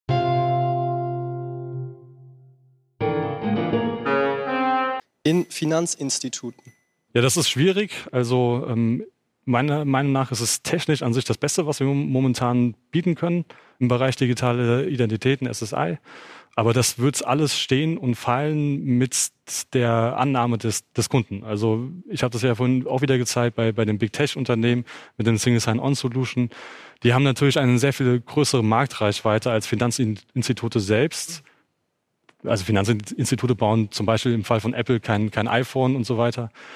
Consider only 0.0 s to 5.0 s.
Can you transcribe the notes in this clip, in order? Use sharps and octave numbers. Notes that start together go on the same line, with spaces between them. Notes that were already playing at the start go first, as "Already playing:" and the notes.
C3 F4 F5
D#3 E3 D4 A4 A#4
C#3
A2 G#3 A#3
E3 B3 D4 D#4 F4 A#4
A#3 G#4 A#4
C#3
C4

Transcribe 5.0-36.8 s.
in Finanzinstituten? Ja, das ist schwierig. Also ähm, meiner Meinung nach ist es technisch an sich das Beste, was wir momentan bieten können im Bereich digitale Identitäten, SSI. Aber das wird alles stehen und fallen mit der Annahme des, des Kunden. Also ich habe das ja vorhin auch wieder gezeigt bei, bei den Big Tech-Unternehmen mit dem Single Sign-On-Solution. Die haben natürlich eine sehr viel größere Marktreichweite als Finanzinstitute selbst also Finanzinstitute bauen zum Beispiel im Fall von Apple kein, kein iPhone und so weiter.